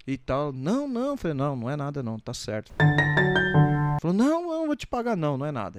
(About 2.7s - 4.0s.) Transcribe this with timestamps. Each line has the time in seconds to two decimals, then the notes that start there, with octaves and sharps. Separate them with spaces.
2.80 D3 A6
2.98 A#6
3.17 F#3 A6
3.36 G6
3.54 D3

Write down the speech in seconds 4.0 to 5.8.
Falou, não, não, vou te pagar não, não é nada.